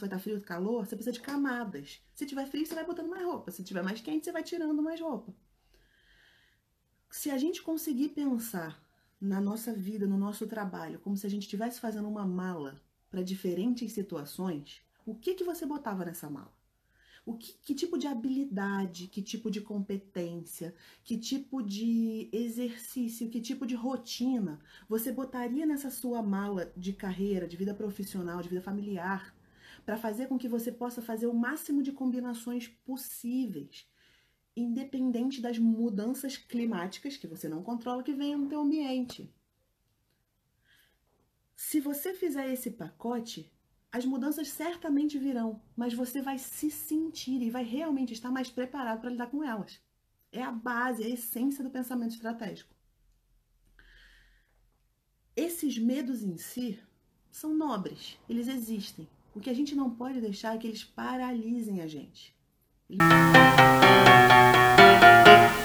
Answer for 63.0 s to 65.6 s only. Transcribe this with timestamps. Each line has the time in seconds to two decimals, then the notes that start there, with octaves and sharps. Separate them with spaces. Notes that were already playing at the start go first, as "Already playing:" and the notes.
Already playing: E3
63.10 C3
63.34 C3 C4
63.58 C3
63.82 B2 G3
64.06 B2
64.30 B2
64.54 B2
64.78 A#2 G3
65.02 A#2
65.25 A#2 G#3